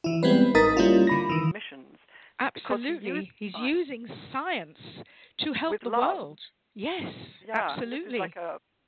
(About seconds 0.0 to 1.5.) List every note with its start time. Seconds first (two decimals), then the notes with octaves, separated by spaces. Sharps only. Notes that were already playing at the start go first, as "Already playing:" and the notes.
0.04 E3 E4
0.23 G3 G#3 B3 C4 B4
0.55 G#1 D#4 A#4 D#6 A6 B6
0.77 G3 A#3 C#4 E4 F4
1.07 D3 B5 A#6
1.29 D#3 E3